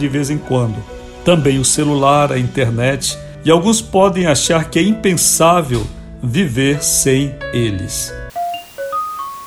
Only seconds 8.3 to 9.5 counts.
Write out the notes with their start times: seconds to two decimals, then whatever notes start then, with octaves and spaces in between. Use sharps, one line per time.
8.36 F5
8.54 F7
8.78 C#5
8.92 D#6
9.19 C#6